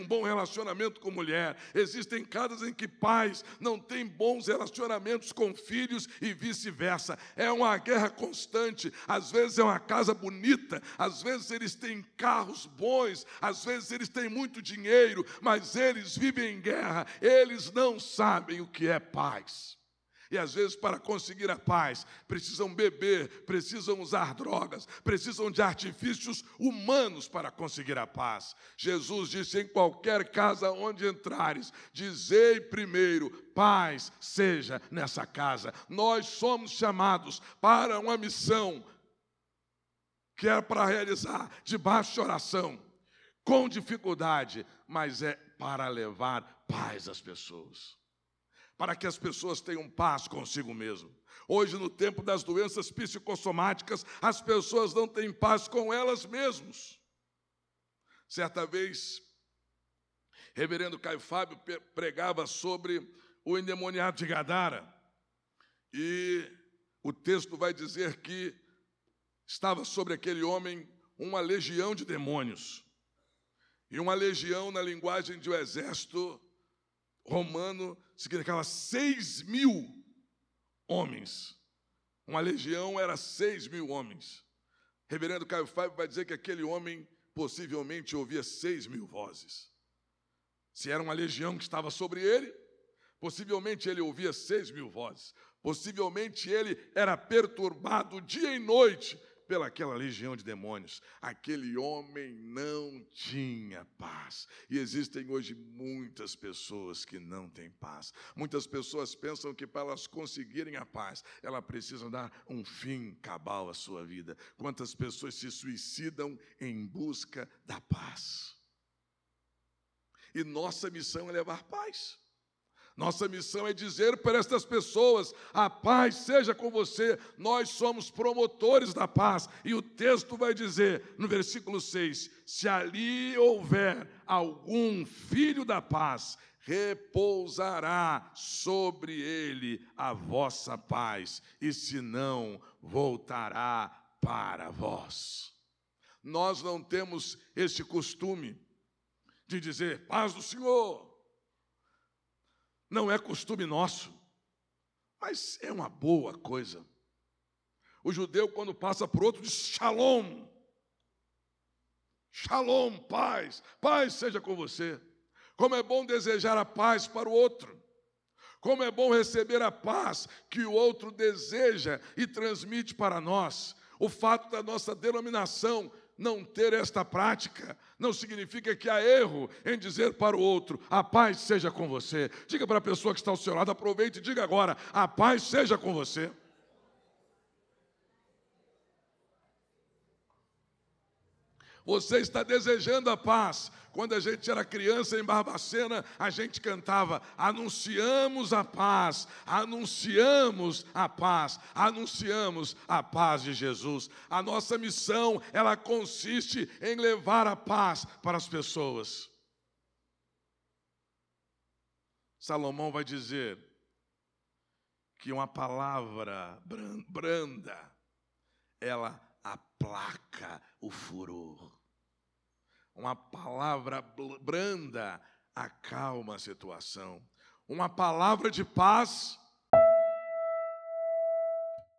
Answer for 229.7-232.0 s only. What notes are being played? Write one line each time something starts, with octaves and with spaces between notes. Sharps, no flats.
E5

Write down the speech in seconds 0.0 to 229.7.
um bom relacionamento com mulher, existem casas em que pais não têm bons relacionamentos com filhos e vice-versa. É uma guerra constante. Às vezes é uma casa bonita, às vezes eles têm carros bons, às vezes eles têm muito dinheiro, mas eles vivem em guerra, eles não sabem o que é paz. E às vezes, para conseguir a paz, precisam beber, precisam usar drogas, precisam de artifícios humanos para conseguir a paz. Jesus disse: em qualquer casa onde entrares, dizei primeiro: paz seja nessa casa. Nós somos chamados para uma missão que é para realizar debaixo de oração, com dificuldade, mas é para levar paz às pessoas. Para que as pessoas tenham paz consigo mesmo. Hoje, no tempo das doenças psicossomáticas, as pessoas não têm paz com elas mesmas. Certa vez, reverendo Caio Fábio pregava sobre o endemoniado de Gadara. E o texto vai dizer que estava sobre aquele homem uma legião de demônios. E uma legião, na linguagem de um exército romano, significava seis mil homens. Uma legião era seis mil homens. Reverendo Caio Fábio vai dizer que aquele homem possivelmente ouvia seis mil vozes. Se era uma legião que estava sobre ele, possivelmente ele ouvia seis mil vozes. Possivelmente ele era perturbado dia e noite pelaquela legião de demônios. Aquele homem não tinha paz. E existem hoje muitas pessoas que não têm paz. Muitas pessoas pensam que para elas conseguirem a paz, elas precisam dar um fim cabal à sua vida. Quantas pessoas se suicidam em busca da paz? E nossa missão é levar paz. Nossa missão é dizer para estas pessoas: a paz seja com você. Nós somos promotores da paz. E o texto vai dizer, no versículo 6: se ali houver algum filho da paz, repousará sobre ele a vossa paz, e se não, voltará para vós. Nós não temos este costume de dizer paz do Senhor não é costume nosso, mas é uma boa coisa. O judeu, quando passa por outro, diz shalom. Shalom, paz, paz seja com você. Como é bom desejar a paz para o outro. Como é bom receber a paz que o outro deseja e transmite para nós. O fato da nossa denominação não ter esta prática não significa que há erro em dizer para o outro: a paz seja com você. Diga para a pessoa que está ao seu lado, aproveite e diga agora: a paz seja com você. Você está desejando a paz. Quando a gente era criança em Barbacena, a gente cantava: Anunciamos a paz, anunciamos a paz, anunciamos a paz de Jesus. A nossa missão, ela consiste em levar a paz para as pessoas. Salomão vai dizer que uma palavra branda, ela aplaca o furor. Uma palavra branda acalma a situação. Uma palavra de paz